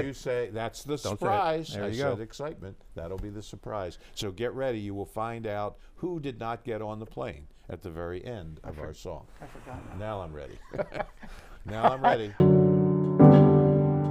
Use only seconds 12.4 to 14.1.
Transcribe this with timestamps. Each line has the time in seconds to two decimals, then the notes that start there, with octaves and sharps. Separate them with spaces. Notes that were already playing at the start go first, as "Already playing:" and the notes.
Already playing: F#2 D3 F#3
13.19 F2 D3 G3 B3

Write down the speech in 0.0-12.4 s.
it. You say that's the Don't surprise. There I you said go. excitement. That'll be the surprise. So get ready. You will find out who did not get on the plane at the very end of our song. I forgot. Now I'm ready. now I'm ready.